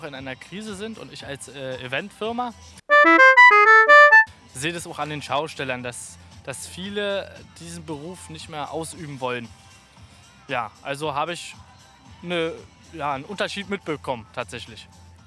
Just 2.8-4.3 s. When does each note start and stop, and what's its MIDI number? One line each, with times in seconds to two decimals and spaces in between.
2.91 3.03 74
3.05 3.14 64
3.19 3.31 72
3.37 3.50 83
3.51 3.65 68
3.66 3.82 69
3.88 4.06 74
4.12 4.20 81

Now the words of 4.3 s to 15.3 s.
sehe das auch an den Schaustellern, dass, dass viele diesen Beruf nicht mehr ausüben wollen. Ja, also habe ich eine, ja, einen Unterschied mitbekommen tatsächlich.